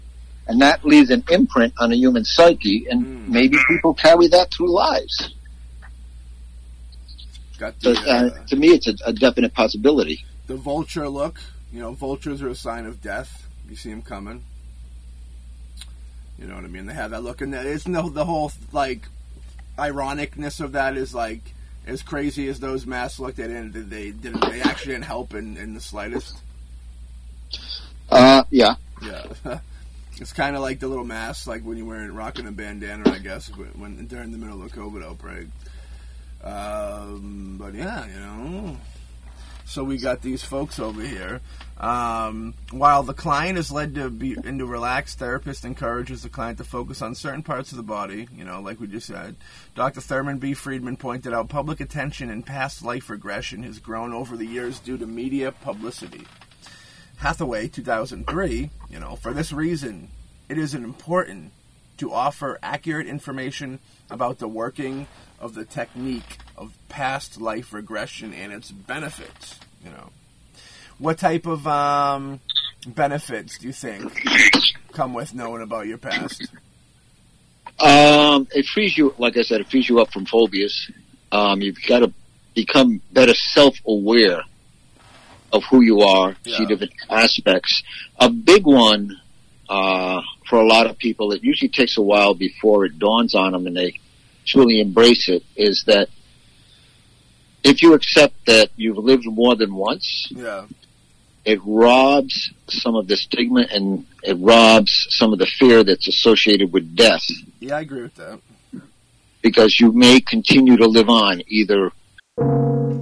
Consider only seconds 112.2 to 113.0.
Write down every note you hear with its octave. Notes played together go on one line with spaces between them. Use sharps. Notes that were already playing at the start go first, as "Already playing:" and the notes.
C#3 A#3 B3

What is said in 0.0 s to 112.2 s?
And that leaves an imprint on a human psyche and Mm. maybe people carry that through lives. got the So, uh, uh, to me, it's a, a definite possibility. the vulture look. You know, vultures are a sign of death. You see them coming. You know what I mean? They have that look, and that isn't the, the whole like ironicness of that is like as crazy as those masks look. They didn't. They didn't. They actually didn't help in, in the slightest. Uh, yeah. Yeah. It's kind of like the little masks, like when you were rocking a bandana, I guess, when during the middle of the COVID outbreak. Um, but yeah, you know. So we got these folks over here. Um, while the client is led to be into relaxed, therapist encourages the client to focus on certain parts of the body. You know, like we just said. Dr. Thurman B. Friedman pointed out public attention in past life regression has grown over the years due to media publicity. Hathaway, 2003, you know, for this reason, it is important to offer accurate information about the working of the technique of past life regression and its benefits, you know. What type of um, benefits do you think come with knowing about your past? Um, it frees you, like I said, it frees you up from phobias. Um, you've got to become better self-aware of who you are, yeah. see different aspects. A big one uh, for a lot of people, it usually takes a while before it dawns on them and they truly embrace it, is that if you accept that you've lived more than once, yeah. It robs some of the stigma and it robs some of the fear that's associated with death. Yeah, I agree with that. Because you may continue to live on either